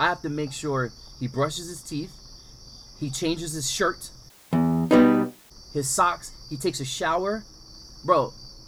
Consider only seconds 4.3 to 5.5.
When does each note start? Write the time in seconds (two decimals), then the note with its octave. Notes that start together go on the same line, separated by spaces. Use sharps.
4.53 E2
4.91 B2 G3 B3 D#4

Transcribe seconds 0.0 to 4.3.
I have to make sure he brushes his teeth, he changes his shirt,